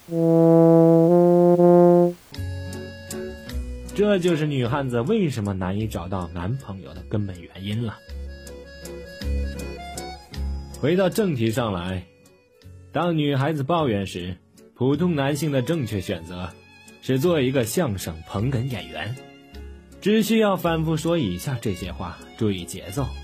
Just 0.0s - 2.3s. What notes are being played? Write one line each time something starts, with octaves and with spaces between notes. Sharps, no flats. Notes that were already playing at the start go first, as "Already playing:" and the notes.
E3
F3
F3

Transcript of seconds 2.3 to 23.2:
这就是女汉子为什么难以找到男朋友的根本原因了。回到正题上来，当女孩子抱怨时，普通男性的正确选择是做一个相声捧哏演员，只需要反复说以下这些话，注意节奏，